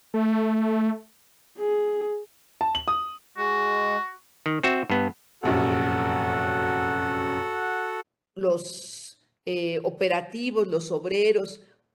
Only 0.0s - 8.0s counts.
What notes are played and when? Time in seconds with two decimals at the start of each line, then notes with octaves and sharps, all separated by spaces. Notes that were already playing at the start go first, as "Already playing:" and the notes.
0.14 A3
1.59 G#4
2.61 A5
2.75 F#7
2.88 D#6
3.37 G#3 F#4
4.46 D#3
4.63 C4 F#4 E5
4.90 G2 B3
5.43 F1 A#1 F#2 F#4 A4 F#5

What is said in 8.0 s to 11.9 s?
los eh, operativos, los obreros,